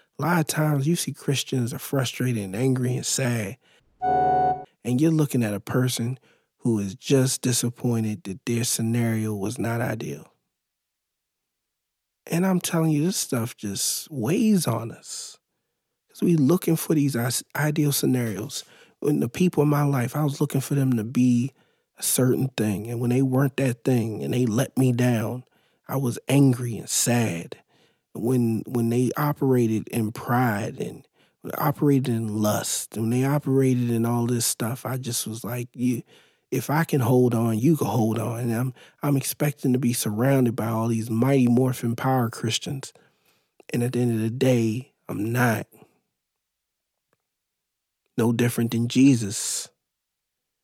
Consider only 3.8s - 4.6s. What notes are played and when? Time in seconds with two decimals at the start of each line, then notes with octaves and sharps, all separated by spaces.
4.02 D#2 C#3 F#5